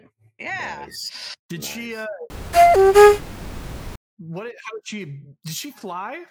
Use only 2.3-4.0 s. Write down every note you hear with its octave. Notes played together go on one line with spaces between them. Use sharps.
F5
G4
G#4